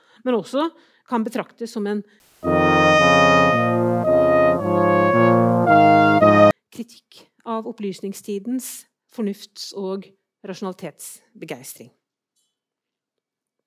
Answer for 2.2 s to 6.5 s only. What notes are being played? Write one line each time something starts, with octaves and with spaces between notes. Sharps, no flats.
F2 D#3 D#5
F2 C#3 F3
A#2 F3
F2 C#3 F3 D#5
G#2 F3 C#5
A#2 F3
G#2 D#3 F5
G#2 F3 D#5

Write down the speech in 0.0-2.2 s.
men også kan betraktes som en